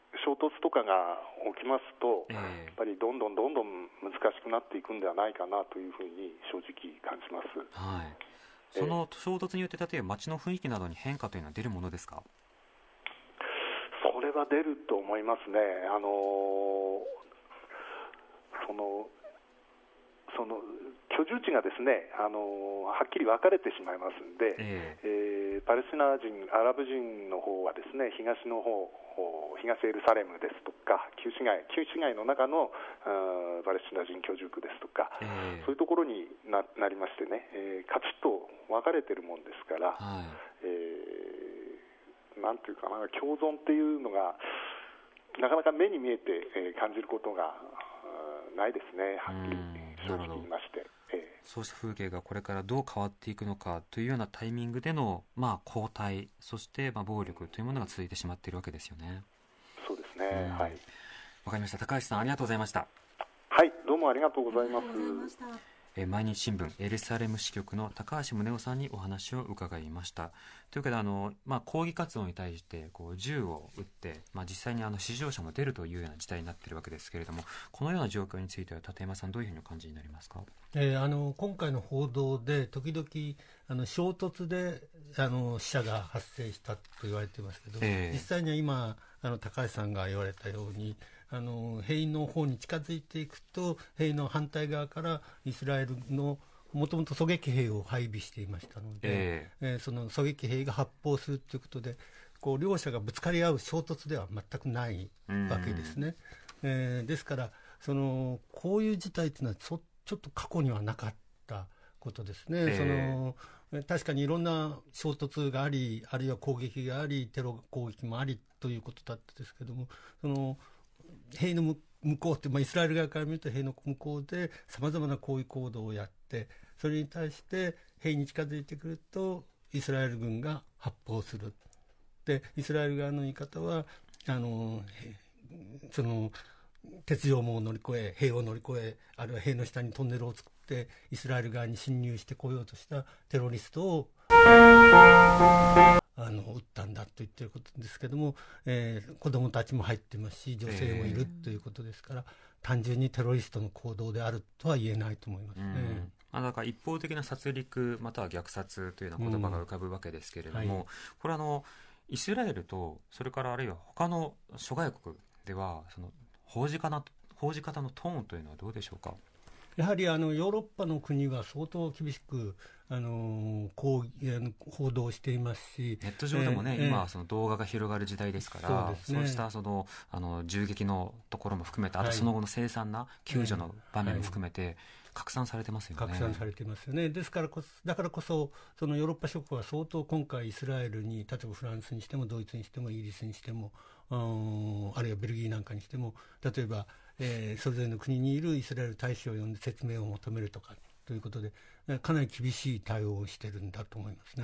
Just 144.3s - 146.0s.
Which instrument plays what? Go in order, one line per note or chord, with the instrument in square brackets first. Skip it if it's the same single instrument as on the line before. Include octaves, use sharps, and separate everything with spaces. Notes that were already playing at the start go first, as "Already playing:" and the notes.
Already playing: [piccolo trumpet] A#4
[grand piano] A#3
F3
F3
F3